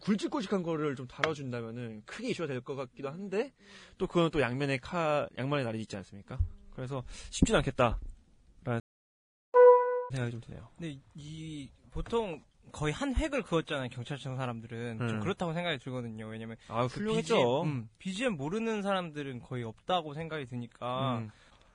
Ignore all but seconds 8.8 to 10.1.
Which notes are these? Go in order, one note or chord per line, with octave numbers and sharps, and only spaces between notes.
B4